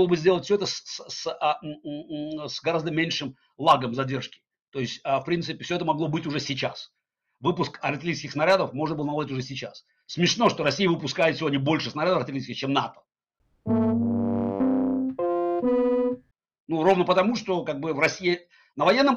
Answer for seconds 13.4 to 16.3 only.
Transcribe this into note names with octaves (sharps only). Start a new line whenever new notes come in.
G#2 A3 A#3
G2
C4
F4 C5
B3 C4 B4